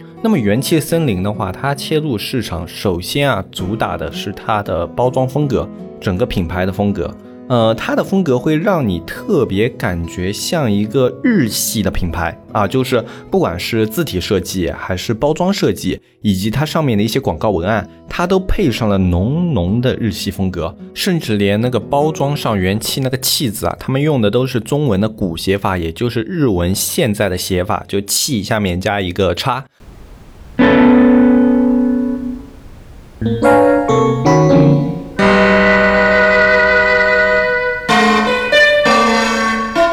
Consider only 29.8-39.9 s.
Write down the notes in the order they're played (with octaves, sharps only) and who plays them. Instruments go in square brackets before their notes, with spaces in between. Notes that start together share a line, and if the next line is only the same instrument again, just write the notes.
[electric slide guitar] B3 C#4 G4 A4
[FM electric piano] A2 A#3
D4 B4 C#5 F5 G#5 A#5
C3 A#3 A4 C#6
D#3 C#4 F#4 B5
D3 E3 F3 A#3 C4 C#4
[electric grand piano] B1 G3 [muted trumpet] B4 [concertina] D#5
[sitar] G#3
B4
D5
A3
E4